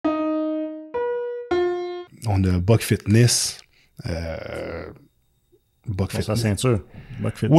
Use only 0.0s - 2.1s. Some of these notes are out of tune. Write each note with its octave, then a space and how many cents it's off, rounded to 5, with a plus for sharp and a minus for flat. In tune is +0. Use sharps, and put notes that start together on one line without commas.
D#4 +0
B4 -40
F4 +25